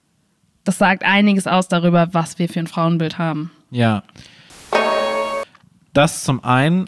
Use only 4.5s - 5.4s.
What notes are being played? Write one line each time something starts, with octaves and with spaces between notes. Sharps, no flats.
A3 D#4 C#5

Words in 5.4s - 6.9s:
Das zum einen.